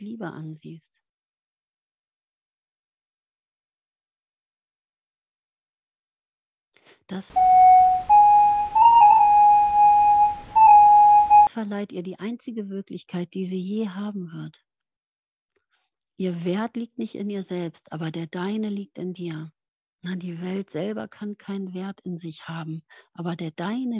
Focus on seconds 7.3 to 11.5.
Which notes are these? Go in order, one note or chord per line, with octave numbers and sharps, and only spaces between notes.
F#5
G#5
A5
A#5
A#5
G#5
A5
G#5
A5
G#5
G#5